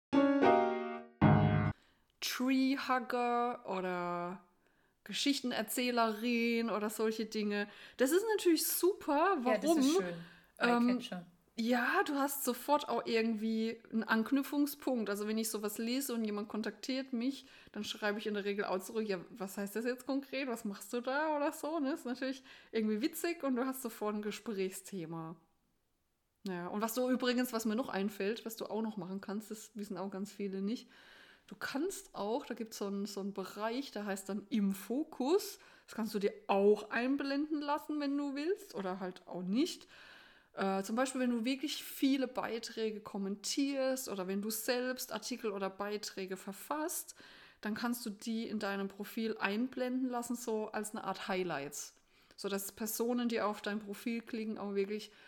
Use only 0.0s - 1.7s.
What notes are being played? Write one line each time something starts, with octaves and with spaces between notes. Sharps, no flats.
C#4 D4 C#5
A#3 F#4 G4 A#4 D#5 F5
G#1 D2 G#2